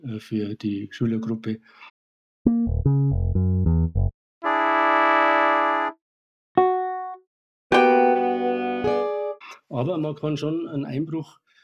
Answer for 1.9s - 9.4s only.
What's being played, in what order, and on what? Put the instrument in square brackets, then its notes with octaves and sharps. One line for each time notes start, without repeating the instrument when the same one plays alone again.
[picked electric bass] A#3
D#1
C#3
F1
F#2
E2
F#1
[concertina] D4 G#4 D5 [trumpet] E4
[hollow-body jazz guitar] F#4
[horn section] A#3 B3 [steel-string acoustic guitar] F#4 B4 [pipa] G4 G5
[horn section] G2 B3
[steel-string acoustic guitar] G#4 D5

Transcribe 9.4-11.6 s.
Aber man kann schon einen Einbruch